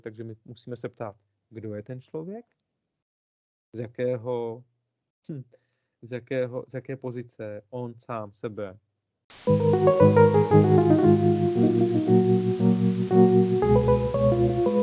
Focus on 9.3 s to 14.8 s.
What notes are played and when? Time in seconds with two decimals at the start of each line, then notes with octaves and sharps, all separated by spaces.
9.47 G#2 D#3 G#3 B4
9.60 A#4
9.73 F#4
9.87 C#5
10.00 G#2 D#3 G#3 B4
10.16 A#4
10.34 G#4
10.51 G#2 D#3 G#3 G#4
10.64 F#4
10.78 F4
10.90 D#4
10.99 F#4
11.03 G#2 D#3 G#3 F4
11.55 A#2 F#3 A#3 F#4
11.63 D#4
11.68 F4
11.81 F4
11.95 D#4
12.07 A#2 F#3 A#3 F#4
12.59 A#2 F#3 A#3
13.11 A#2 F#3 A#3 F#4
13.62 C#2 B2 G#3 G#4
13.76 B4
13.88 B4
14.14 C#2 B2 G#3 C#5
14.32 F4
14.49 F4
14.66 G#3 B4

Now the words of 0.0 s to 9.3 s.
Takže my musíme se ptát, kdo je ten člověk, z jakého, hm, z, jakého, z jaké pozice on sám sebe